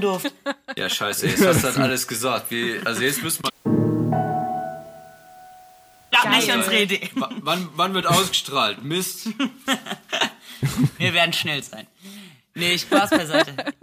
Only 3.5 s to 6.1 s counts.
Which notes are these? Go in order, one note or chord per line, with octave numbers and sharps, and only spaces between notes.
E2 A#2 D#3 A3
E5 F#5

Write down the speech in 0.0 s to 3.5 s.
Duft. Ja, scheiße, jetzt hast du dann alles gesagt. Wie, also jetzt müssen wir.